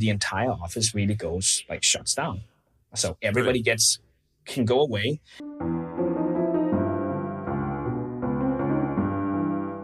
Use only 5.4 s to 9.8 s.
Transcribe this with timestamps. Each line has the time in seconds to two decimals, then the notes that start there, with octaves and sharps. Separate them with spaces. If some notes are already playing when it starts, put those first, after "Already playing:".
Already playing: D4
5.60 E2
5.98 F3 C#4
6.16 D#4
6.35 F3 E4
6.54 D#4
6.72 G2 E4
7.11 D3
7.47 C#2
7.85 B2
8.22 C#2 B3
8.41 C4
8.59 C#2 C#4
8.69 D#4
8.78 D4
8.97 G2
9.33 E3